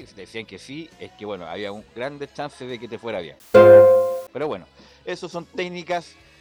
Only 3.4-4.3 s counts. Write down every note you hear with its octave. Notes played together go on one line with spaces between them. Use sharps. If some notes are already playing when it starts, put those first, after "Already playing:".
G#2 G#3 F4 C5 F5